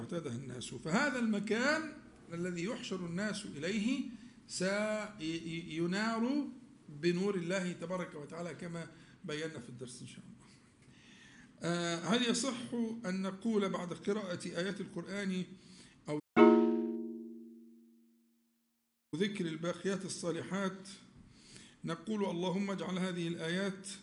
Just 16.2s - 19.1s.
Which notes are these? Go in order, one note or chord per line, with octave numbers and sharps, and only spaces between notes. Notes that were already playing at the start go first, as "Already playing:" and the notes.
A#3 E4 F4 G#4 D#5 A#5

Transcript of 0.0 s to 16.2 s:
اعتادها الناس. فهذا المكان الذي يحشر الناس إليه سينار بنور الله تبارك وتعالى كما بينا في الدرس إن شاء الله. آه، هل يصح أن نقول بعد قراءة آيات القرآن أو